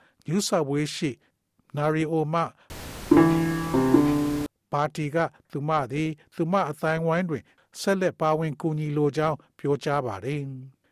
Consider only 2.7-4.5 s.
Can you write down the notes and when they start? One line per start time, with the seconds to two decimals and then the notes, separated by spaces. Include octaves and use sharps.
3.11 D3
3.17 E3
3.74 C3
3.94 D3